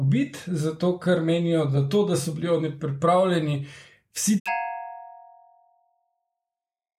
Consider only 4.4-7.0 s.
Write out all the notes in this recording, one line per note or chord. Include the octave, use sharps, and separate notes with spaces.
F5 F#5 A#5 G#6 D#7 E7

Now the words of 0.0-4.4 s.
ubiti, zato ker menijo, da to, da so bili oni pripravljeni, vsi